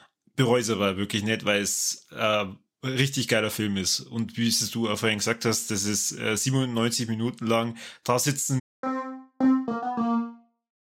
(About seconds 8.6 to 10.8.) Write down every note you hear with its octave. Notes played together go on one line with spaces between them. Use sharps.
C4
C4
A#3
B3
A#3